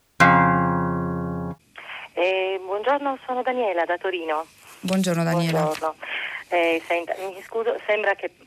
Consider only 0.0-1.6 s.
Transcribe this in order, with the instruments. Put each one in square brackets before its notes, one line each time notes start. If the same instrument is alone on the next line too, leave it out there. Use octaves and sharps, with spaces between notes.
[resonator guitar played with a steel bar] F2 C#3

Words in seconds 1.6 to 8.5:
Eh, buongiorno, sono Daniela da Torino. Buongiorno Daniela. Buongiorno. Eh, senta, mi scuso, sembra che